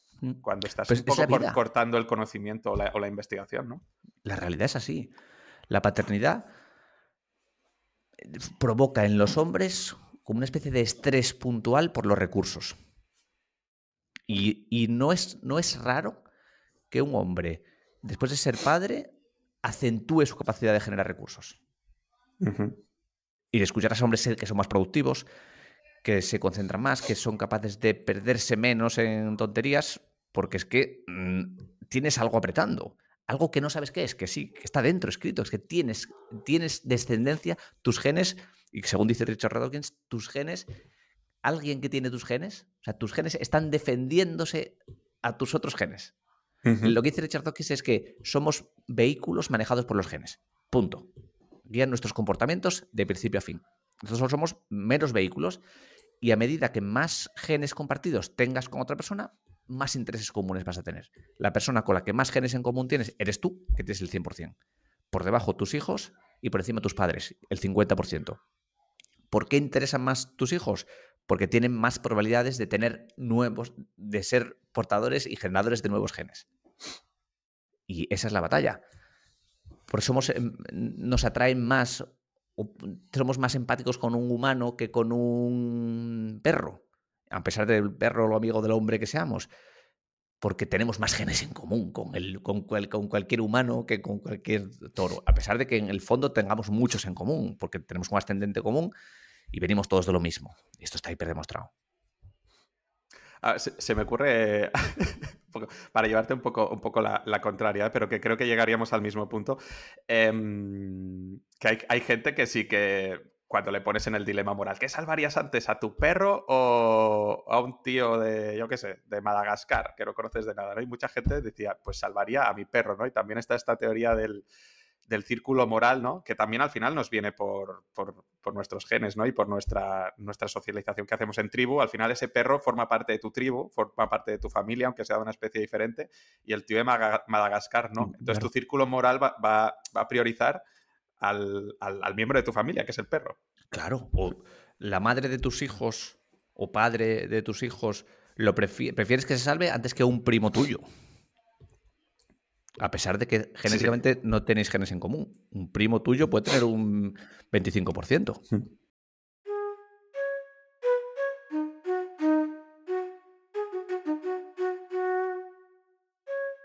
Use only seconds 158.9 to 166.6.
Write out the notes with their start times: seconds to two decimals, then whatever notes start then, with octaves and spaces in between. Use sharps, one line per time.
159.46 G#4
160.15 C#5
160.83 B4
161.17 C#5
161.51 D#4
161.85 F#4
162.20 D#4
162.87 F#4
163.55 G#4
163.72 F#4
163.89 F#4
164.06 D#4
164.23 F#4
164.58 F#4
164.91 F#4
166.28 C#5